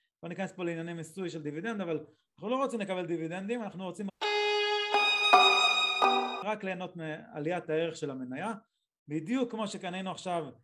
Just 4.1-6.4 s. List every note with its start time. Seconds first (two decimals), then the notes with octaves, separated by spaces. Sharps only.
4.21 G#4
4.94 G#4 D#6
5.33 G3 F#5
6.02 B3 G4